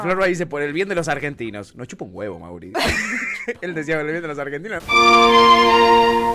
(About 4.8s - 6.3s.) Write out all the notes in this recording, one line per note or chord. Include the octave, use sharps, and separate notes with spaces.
A#3 F4 D6
C6
A#5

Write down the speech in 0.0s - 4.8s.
El Florba dice, por el bien de los argentinos. No chupa un huevo, Mauri. Él decía, por el bien de los argentinos.